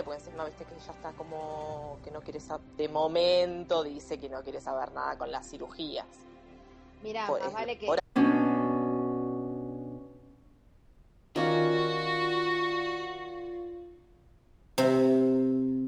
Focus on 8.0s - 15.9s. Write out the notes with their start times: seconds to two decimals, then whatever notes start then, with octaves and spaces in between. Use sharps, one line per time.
8.16 B2 C#4 D4
11.36 D#3 C#4 F4 F#4 D5 F5
14.78 C3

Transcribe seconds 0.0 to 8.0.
porque encima viste que ya está como que no quiere saber, de momento dice que no quiere saber nada con las cirugías. Mira, por, más vale que por